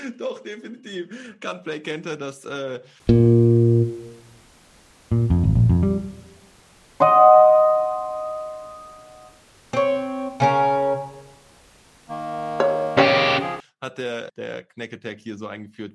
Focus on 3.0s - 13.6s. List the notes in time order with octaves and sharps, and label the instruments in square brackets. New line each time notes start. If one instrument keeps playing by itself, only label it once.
[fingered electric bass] A#2
[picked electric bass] A#2
F2
G#1
A#1
F2
G3
[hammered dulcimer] D#5 F#5 C6
[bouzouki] C4 C#5
C#3 C#4 A#4
[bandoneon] D#3 A#3
[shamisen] C#5
[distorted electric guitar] C#3 G4 [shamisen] C#4 C#5 G5
[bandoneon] F3 G#4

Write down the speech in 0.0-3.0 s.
Doch, definitiv. Can't play Kanter, das äh,